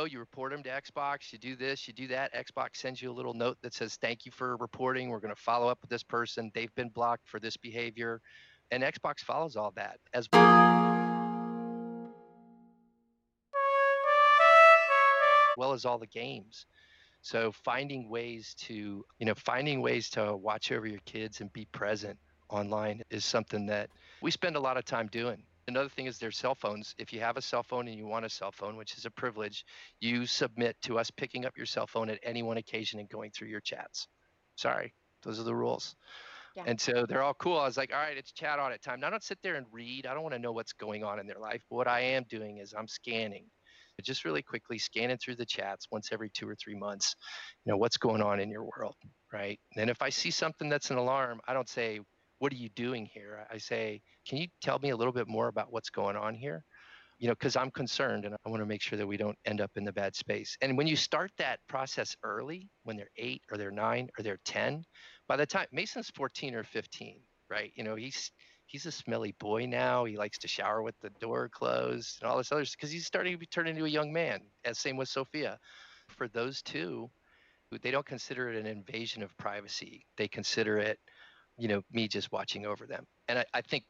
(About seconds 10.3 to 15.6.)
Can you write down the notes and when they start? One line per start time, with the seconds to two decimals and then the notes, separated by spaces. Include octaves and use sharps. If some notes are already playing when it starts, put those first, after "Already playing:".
10.33 F3 A#3 G#4
13.55 C#5
14.05 D5
14.39 E5
14.89 C#5
15.21 D5